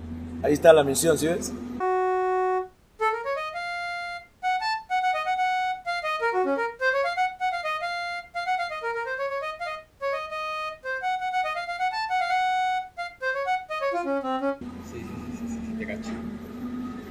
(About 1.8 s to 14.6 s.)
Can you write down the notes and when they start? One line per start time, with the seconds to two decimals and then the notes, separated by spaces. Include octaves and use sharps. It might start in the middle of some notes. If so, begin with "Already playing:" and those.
Already playing: F#4
3.01 A4
3.13 A#4
3.25 C#5
3.36 D#5
3.54 F5
4.43 F#5
4.61 A5
4.91 F#5
5.03 F#5
5.14 D#5
5.26 F#5
5.38 F#5
5.86 F5
6.04 D#5
6.21 A#4
6.34 F#4
6.45 C#4
6.57 A#4
6.81 C5
6.93 C#5
7.04 F5
7.17 F#5
7.40 F#5
7.52 F5
7.64 D#5
7.82 F5
8.35 F5
8.47 F#5
8.59 F5
8.71 D#5
8.83 A#4
8.95 A#4
9.06 C5
9.19 C#5
9.30 C#5
9.42 D#5
9.60 F5
9.66 D#5
10.02 C#5
10.13 D#5
10.31 D#5
10.85 C5
11.02 F#5
11.21 F#5
11.33 F#5
11.45 D#5
11.56 F5
11.68 F5
11.79 F#5
11.92 A5
12.10 F#5
12.20 F5
12.30 F#5
12.98 F5
13.22 C5
13.34 C#5
13.46 F#5
13.70 D#5
13.81 C#5
13.93 F4
14.05 C#4
14.23 C4
14.41 C#4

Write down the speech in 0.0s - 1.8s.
Ahí está la misión, ¿sí ves? Sí,